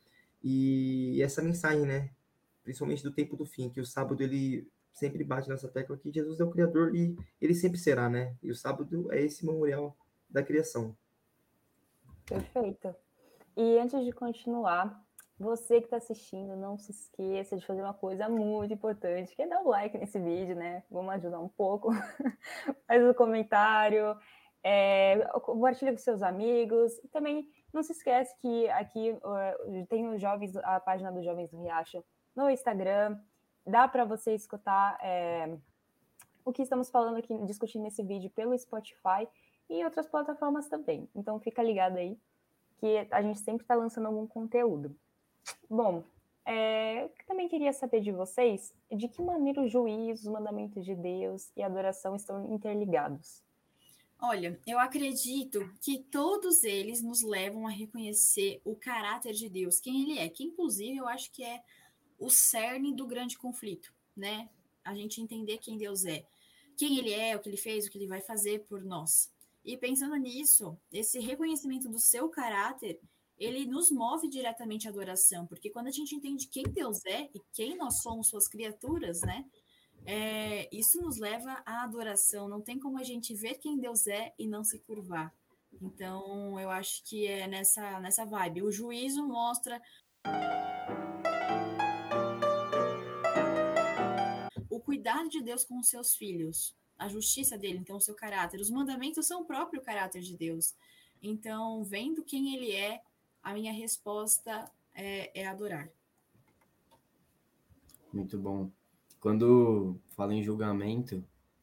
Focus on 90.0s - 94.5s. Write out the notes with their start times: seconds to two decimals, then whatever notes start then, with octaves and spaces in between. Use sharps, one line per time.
90.25 F#2 D#3 G#3 G5
90.34 F#5
90.42 F5
90.51 F#5
90.87 G#2 E3 G3
91.25 E5
91.32 F5
91.41 F#5
91.48 A2 F3 A3 G5
91.79 G#5
92.11 A#2 G3 D5
92.42 D5
92.72 B2 F#3 A3 D5
93.24 E5
93.35 E2 C#3 E3 G3 D#5
93.56 D#5
93.76 E5
93.97 A#2 G3 F#5
94.18 G5